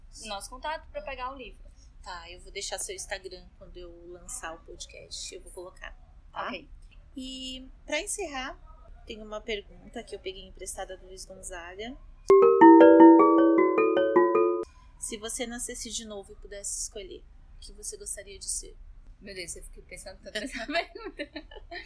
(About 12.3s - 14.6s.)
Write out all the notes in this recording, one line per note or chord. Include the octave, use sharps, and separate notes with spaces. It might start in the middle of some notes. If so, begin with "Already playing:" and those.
Already playing: G4
A#4
E4
B4 D5
E4
G#4
C#5
F#4
A4
C#5
F4
A4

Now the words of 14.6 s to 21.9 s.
Se você nascesse de novo e pudesse escolher, o que você gostaria de ser? Meu Deus, eu fiquei pensando tanto nessa pergunta.